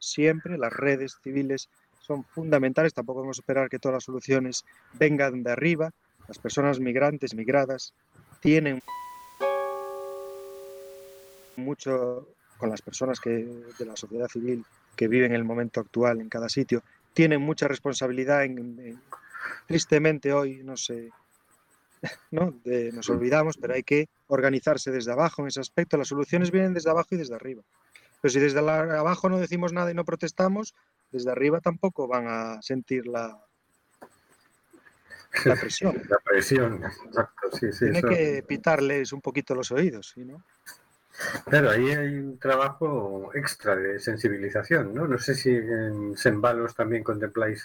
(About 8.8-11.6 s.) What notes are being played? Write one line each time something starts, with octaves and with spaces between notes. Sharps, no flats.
B5
G4 C#5 G#5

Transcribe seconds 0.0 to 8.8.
siempre, las redes civiles son fundamentales, tampoco vamos a esperar que todas las soluciones vengan de arriba. Las personas migrantes, migradas, tienen